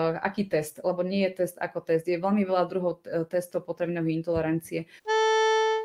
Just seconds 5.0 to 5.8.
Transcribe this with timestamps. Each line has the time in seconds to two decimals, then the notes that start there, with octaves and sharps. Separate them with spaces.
5.08 A4